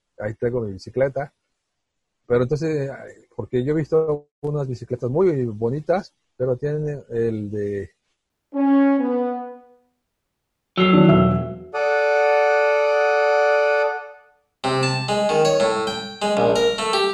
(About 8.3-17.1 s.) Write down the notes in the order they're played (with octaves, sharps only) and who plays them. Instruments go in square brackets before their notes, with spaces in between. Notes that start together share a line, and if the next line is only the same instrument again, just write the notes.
[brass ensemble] C#4
B3
[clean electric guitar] F#3 [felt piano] E6 C7
[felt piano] D#3 E3 D4
E1 E5 E6
[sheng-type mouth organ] A4 D5 F#5 D#6
[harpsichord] C3
A5
G#3
D#3
C#5
A2
G5
G#3
A#1
A#4
A3
G4